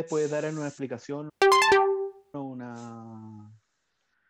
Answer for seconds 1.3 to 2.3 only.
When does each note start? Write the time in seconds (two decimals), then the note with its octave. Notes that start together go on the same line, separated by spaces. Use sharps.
1.42 G4
1.52 C6
1.62 A5
1.72 G4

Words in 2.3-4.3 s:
o una